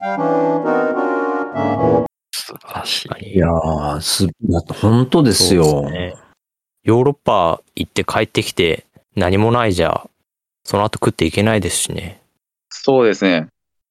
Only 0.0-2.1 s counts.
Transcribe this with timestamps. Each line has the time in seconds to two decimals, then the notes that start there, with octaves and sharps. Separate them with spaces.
0.02 G3 F5 G5
0.17 E3 C#4 D4
0.64 B3 C4 D#4 F#4 A#4
0.95 C#4 D4 F4 F#4 A#4
1.54 G#2 D3 A#3 C#4 E5
1.77 E2 A#2 E3 C#4